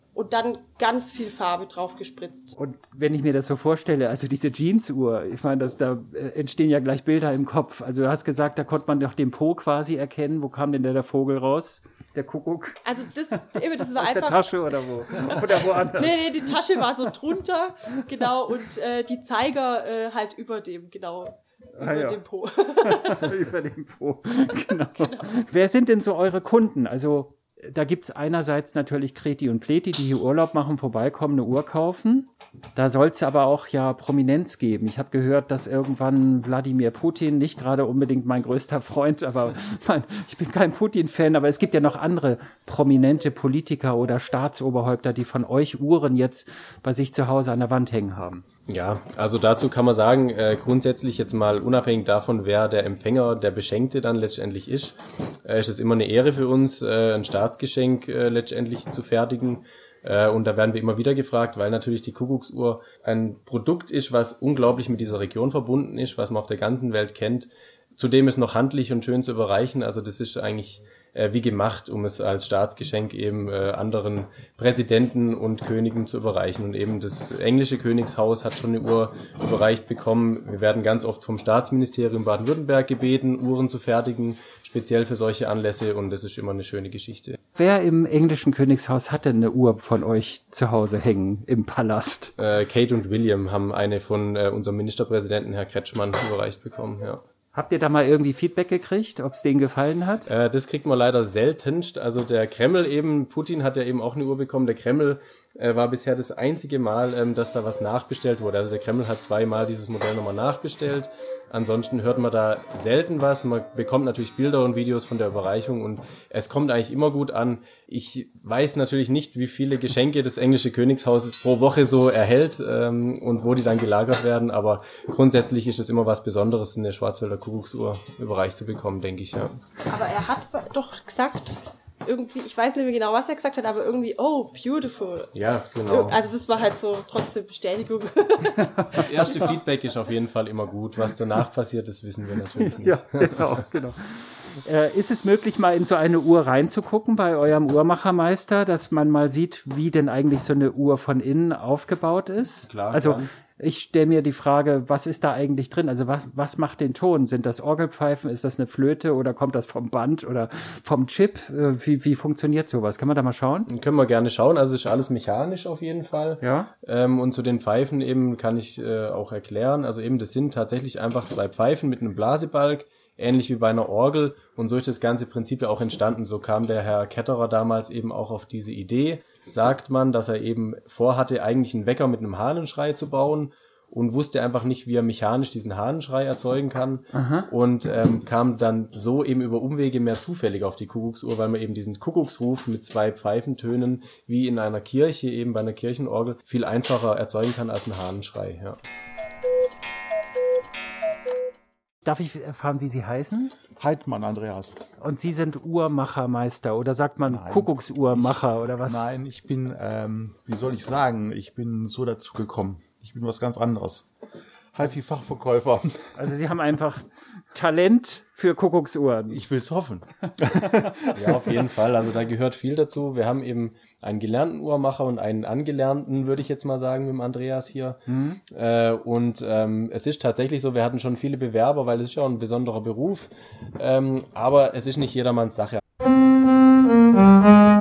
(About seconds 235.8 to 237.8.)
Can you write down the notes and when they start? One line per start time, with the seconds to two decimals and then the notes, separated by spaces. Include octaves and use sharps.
236.01 C4
236.45 C4
236.87 A#3
237.15 G3
237.43 G#3